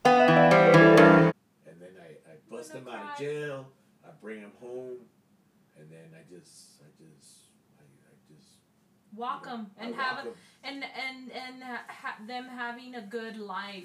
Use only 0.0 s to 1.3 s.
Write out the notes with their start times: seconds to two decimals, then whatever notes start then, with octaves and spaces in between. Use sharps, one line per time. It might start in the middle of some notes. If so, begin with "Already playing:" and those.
0.05 B3 F5 G5
0.20 E5 F#5
0.28 E3
0.36 D5 E5
0.51 G3 C5 D5
0.66 B4 C#5
0.74 E3
0.81 A4
0.93 A4
0.97 G2 A#4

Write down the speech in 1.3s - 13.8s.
and then I, I bust him out of jail. I bring him home, and then I just I just I, I just Walk them I and walk have 'em. and and and ha- them having a good life.